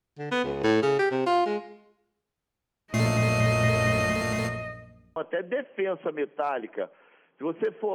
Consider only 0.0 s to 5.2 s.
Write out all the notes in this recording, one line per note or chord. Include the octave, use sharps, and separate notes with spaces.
D3
B3
C#2
A2
C#3
G4
C3
F4
G#3
A#1 F#2 A#2 A3 D#5 C7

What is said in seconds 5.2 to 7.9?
até defensa metálica. Se você for